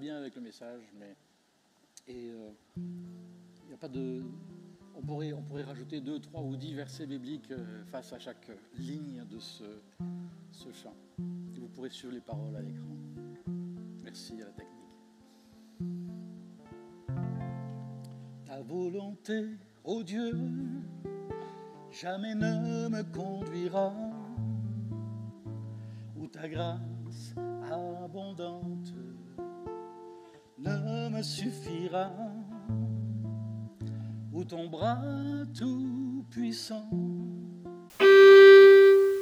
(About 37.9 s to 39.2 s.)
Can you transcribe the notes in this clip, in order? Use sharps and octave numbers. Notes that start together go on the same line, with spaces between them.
G4